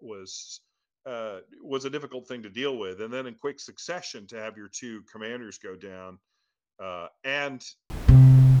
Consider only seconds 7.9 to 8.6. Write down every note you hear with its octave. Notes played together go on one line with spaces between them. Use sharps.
C3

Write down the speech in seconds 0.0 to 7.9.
was uh, was a difficult thing to deal with, and then in quick succession to have your two commanders go down uh, and